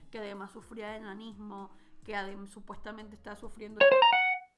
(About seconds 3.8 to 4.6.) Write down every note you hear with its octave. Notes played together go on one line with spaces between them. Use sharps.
C#5
C5
A#5
F#5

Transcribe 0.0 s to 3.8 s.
que además sufría de enanismo, que adem- supuestamente está sufriendo